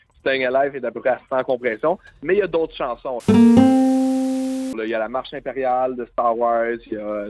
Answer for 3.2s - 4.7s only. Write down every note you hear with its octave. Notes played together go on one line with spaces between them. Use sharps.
A3
A#3
C4